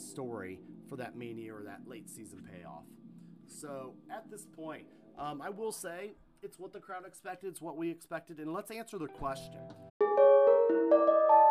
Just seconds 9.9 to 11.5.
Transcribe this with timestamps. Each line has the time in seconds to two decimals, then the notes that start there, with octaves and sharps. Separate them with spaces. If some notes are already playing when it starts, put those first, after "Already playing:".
10.01 G#4
10.17 C#5
10.47 A#4
10.70 E4
10.91 D5
11.07 D#5
11.29 A5